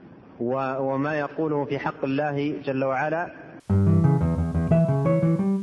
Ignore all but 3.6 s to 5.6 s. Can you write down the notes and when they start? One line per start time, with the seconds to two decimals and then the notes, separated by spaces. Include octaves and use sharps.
3.70 G2
3.86 E3
4.04 C#3
4.21 E2
4.38 E2
4.54 E2
4.71 E3 E5
4.88 C#3
5.05 E3 C#5
5.22 E3
5.39 G3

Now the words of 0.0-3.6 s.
وما يقوله في حق الله جل وعلا